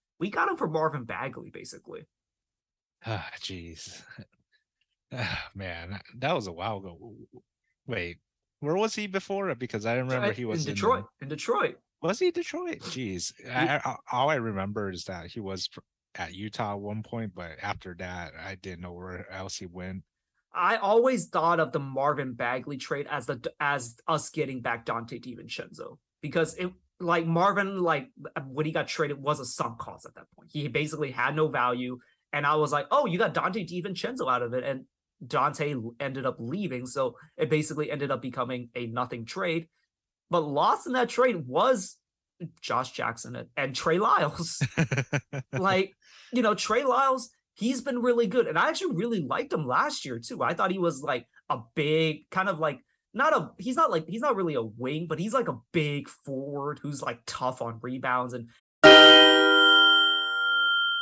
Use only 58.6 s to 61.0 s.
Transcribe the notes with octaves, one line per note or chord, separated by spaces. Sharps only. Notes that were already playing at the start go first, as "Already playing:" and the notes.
D#4 G4 B4 F6 G7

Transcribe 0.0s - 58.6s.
We got him for Marvin Bagley, basically. Ah, jeez. Ah, Man, that was a while ago. Wait, where was he before? Because I remember he was in in, Detroit. uh, in Detroit. was he Detroit? Jeez, I, I, all I remember is that he was at Utah at one point, but after that, I didn't know where else he went. I always thought of the Marvin Bagley trade as the as us getting back Donte DiVincenzo because it like Marvin like when he got traded was a sunk cost at that point. He basically had no value, and I was like, oh, you got Donte DiVincenzo out of it, and Donte ended up leaving, so it basically ended up becoming a nothing trade. But lost in that trade was Josh Jackson and, and Trey Lyles. like, you know, Trey Lyles, he's been really good. And I actually really liked him last year too. I thought he was like a big kind of like not a he's not like he's not really a wing, but he's like a big forward who's like tough on rebounds and